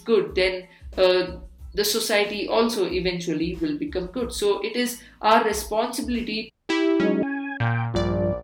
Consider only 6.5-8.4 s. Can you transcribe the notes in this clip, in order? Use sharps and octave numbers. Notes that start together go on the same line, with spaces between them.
E4 G4
F#3 G#3 C#4 D#4
G#5
A#2 G5
A#1 G2 F3 D5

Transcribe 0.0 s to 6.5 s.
good, then the society also eventually will become good. So it is our responsibility